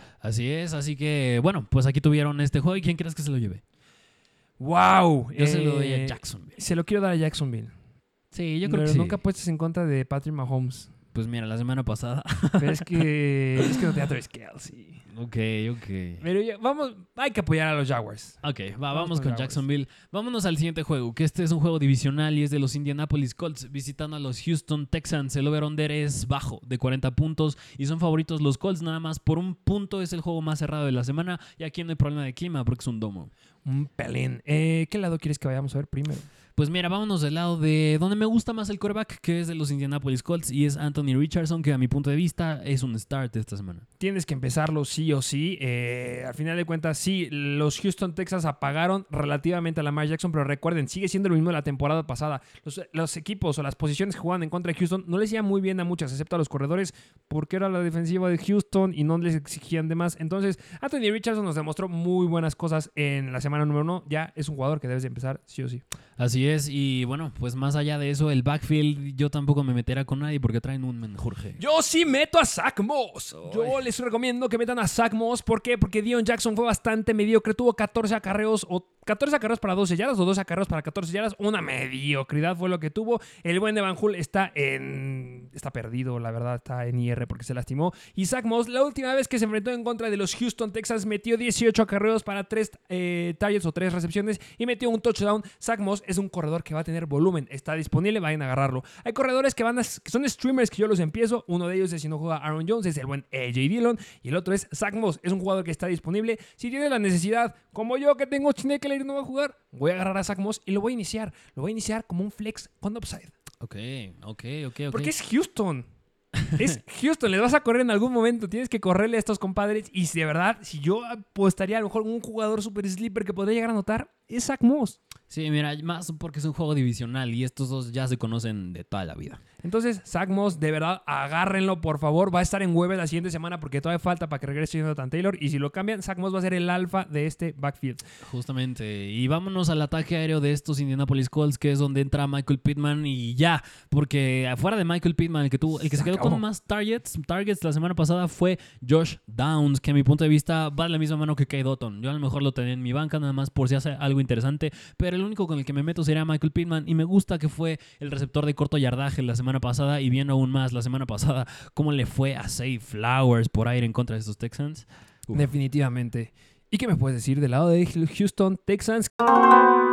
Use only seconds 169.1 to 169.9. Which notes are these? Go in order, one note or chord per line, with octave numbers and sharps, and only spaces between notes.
A#3
C4
F#4
C5
B3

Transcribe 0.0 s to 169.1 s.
Así es, así que bueno, pues aquí tuvieron este juego y quién crees que se lo lleve. ¡Wow! Yo se lo doy a Eh, Jacksonville. Se lo quiero dar a Jacksonville. Sí, yo creo Pero que sí. nunca apuestes en contra de Patrick Mahomes. Pues mira, la semana pasada. Pero es que, es que no te da Travis Kelsey. Ok, ok. Pero ya, vamos, hay que apoyar a los Jaguars. Ok, va, Vamos vamos, con. Jacksonville. Vámonos al siguiente juego, que este es un juego divisional y es de los Indianapolis Colts visitando a los Houston Texans. El over-under es bajo, de 40 puntos, y son favoritos los Colts nada más por un punto. Es el juego más cerrado de la semana y aquí no hay problema de clima porque es un domo. Un pelín. Eh, ¿Qué lado quieres que vayamos a ver primero? Pues mira, vámonos del lado de donde me gusta más el quarterback, que es de los Indianapolis Colts, y es Anthony Richardson, que a mi punto de vista es un start esta semana. Tienes que empezarlo sí o sí. Eh, al final de cuentas, sí, los Houston Texas apagaron relativamente a Lamar Jackson, pero recuerden, sigue siendo lo mismo de la temporada pasada. Los, los equipos o las posiciones que jugaban en contra de Houston no les iba muy bien a muchas, excepto a los corredores, porque era la defensiva de Houston y no les exigían de más. Entonces, Anthony Richardson nos demostró muy buenas cosas en la semana número uno. Ya es un jugador que debes de empezar sí o sí. Así es, y bueno, pues más allá de eso, el backfield yo tampoco me meterá con nadie porque traen un menjurje. Yo sí meto a Zach Moss. Yo les recomiendo que metan a Zach Moss. ¿Por qué? Porque Dion Jackson fue bastante mediocre. Tuvo 14 acarreos o 14 acarreos para 12 yardas o 12 acarreos para 14 yardas. Una mediocridad fue lo que tuvo. El buen de Van Hull está en... Está perdido, la verdad. Está en IR porque se lastimó. Y Zach Moss, la última vez que se enfrentó en contra de los Houston Texans, metió 18 acarreos para 3 targets o 3 recepciones y metió un touchdown. Zach Moss es un corredor que va a tener volumen. Está disponible, vayan a agarrarlo. Hay corredores que van a, son streamers que yo los empiezo. Uno de ellos es si no juega Aaron Jones, es el buen AJ Dillon. Y el otro es Zach Moss. Es un jugador que está disponible. Si tiene la necesidad, como yo que tengo Chinekeler y no va a jugar, voy a agarrar a Zach Moss y lo voy a iniciar. Lo voy a iniciar como un flex con upside. Ok, ok, ok, ok. Porque es Houston. Es Houston, les vas a correr en algún momento. Tienes que correrle a estos compadres. Y si de verdad, si yo apostaría a lo mejor un jugador super sleeper que podría llegar a anotar, es Zach Moss. Sí, mira, más porque es un juego divisional y estos dos ya se conocen de toda la vida. Entonces, Zach Moss, de verdad, agárrenlo, por favor. Va a estar en web la siguiente semana porque todavía falta para que regrese Jonathan Taylor. Y si lo cambian, Zach Moss va a ser el alfa de este backfield. Justamente. Y vámonos al ataque aéreo de estos Indianapolis Colts, que es donde entra Michael Pittman y ya. Porque afuera de Michael Pittman, el que tuvo, el que se, Se quedó con más targets, targets la semana pasada fue Josh Downs, que a mi punto de vista va de la misma mano que Kay Dotton. Yo a lo mejor lo tenía en mi banca, nada más por si hace algo interesante. Pero el único con el que me meto sería Michael Pittman. Y me gusta que fue el receptor de corto yardaje la semana pasada. Y viendo aún más la semana pasada cómo le fue a Say Flowers por aire en contra de estos Texans. Uf. Definitivamente. ¿Y qué me puedes decir del lado de Houston Texans?